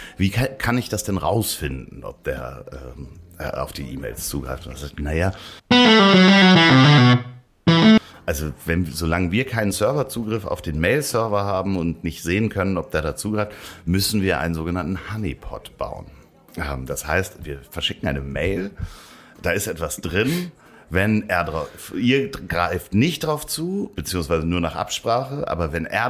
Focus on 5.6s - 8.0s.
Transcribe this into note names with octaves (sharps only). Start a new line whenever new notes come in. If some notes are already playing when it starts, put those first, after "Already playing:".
B3
A3
G3
F#3
G3
F#3
E3
C3
D3
B2
E3
A3